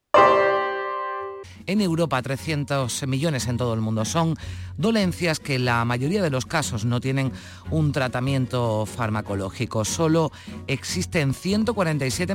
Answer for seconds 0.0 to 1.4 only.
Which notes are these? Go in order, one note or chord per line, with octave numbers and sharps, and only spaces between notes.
G4 C5 D5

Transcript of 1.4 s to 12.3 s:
en Europa, 300 millones en todo el mundo. Son dolencias que la mayoría de los casos no tienen un tratamiento farmacológico. Solo existen 147